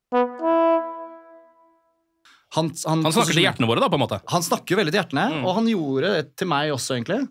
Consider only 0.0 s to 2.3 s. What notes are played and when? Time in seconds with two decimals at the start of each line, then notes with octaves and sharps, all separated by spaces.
0.14 B3
0.42 E4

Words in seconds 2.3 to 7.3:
han, han, Han snakker til hjertene våre, da, på en måte. Han snakker jo veldig til hjertene, Mm. og han gjorde det til meg også, egentlig.